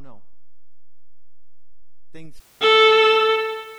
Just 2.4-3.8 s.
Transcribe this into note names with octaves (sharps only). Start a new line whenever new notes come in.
A4